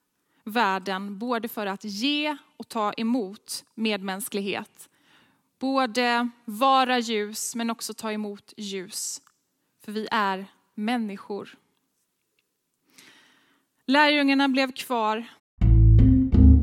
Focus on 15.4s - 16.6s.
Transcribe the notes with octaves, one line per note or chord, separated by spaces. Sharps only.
A1
C4
G#1 D2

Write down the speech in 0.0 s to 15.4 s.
världen både för att ge och ta emot medmänsklighet. Både vara ljus men också ta emot ljus. För vi är människor. Lärjungarna blev kvar